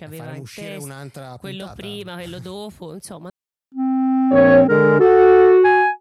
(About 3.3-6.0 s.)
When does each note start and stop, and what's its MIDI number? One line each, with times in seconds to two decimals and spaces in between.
3.74 4.66 60
4.31 4.60 34
4.31 4.60 73
4.69 4.96 50
4.69 4.96 56
4.69 4.97 70
5.00 5.85 66
5.00 5.59 69
5.64 5.90 80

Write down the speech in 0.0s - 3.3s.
aveva in uscire testa. un'altra quello puntata. prima, quello dopo, insomma,